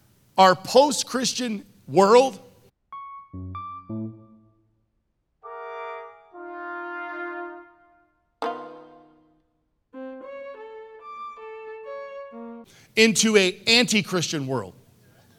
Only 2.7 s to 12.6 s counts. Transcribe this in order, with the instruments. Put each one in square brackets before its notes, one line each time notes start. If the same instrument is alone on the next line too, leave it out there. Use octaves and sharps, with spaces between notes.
[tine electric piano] C#6
F#2
D6
A2
[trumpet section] G#4 A#4 E5 F#5 D6
D#4 F4
[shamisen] D#3 B3 F4
[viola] C4
C#5
A4
D6
A4
C#5
A#3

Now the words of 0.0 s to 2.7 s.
our post-Christian world